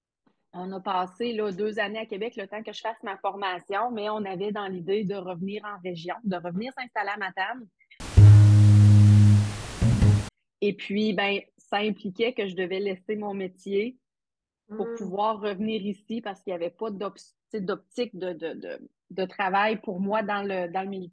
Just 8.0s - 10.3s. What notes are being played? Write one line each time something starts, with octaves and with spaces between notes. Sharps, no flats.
G#2
A2
G#2
G#2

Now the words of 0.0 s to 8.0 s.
on a passé là, deux années à Québec le temps que je fasse ma formation, mais on avait dans l'idée de revenir en région, de revenir s'installer à Matane.